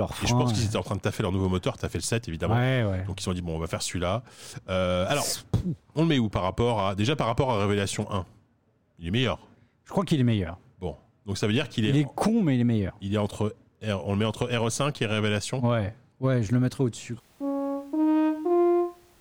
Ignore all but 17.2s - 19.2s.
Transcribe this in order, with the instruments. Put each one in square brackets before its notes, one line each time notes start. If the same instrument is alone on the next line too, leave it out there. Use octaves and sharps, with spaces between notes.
[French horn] C#4
D#4
F4